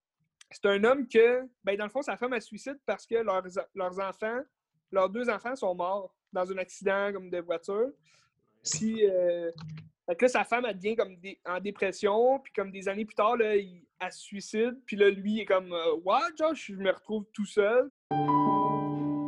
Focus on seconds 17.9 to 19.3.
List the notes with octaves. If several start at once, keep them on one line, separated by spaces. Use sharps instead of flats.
D3 G5
D4 B5
G#3
D3
D3
D4